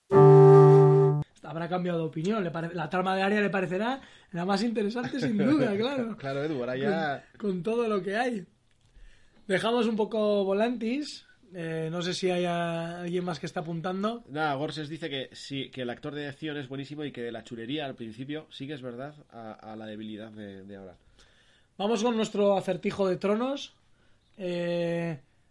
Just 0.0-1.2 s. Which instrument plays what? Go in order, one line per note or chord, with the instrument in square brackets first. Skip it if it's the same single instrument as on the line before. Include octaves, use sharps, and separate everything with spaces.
[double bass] D3 [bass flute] G4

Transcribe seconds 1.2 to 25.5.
habrá cambiado de opinión. Le pare- La trama de Aria le parecerá la más interesante, sin duda, claro. Claro, Edu, ahora ya. Con, con todo lo que hay. Dejamos un poco Volantis. Eh, no sé si hay alguien más que está apuntando. Nada, Gorses dice que sí, que el actor de acción es buenísimo y que de la chulería al principio sí que es verdad a, a la debilidad de, de ahora. Vamos con nuestro acertijo de tronos. Eh,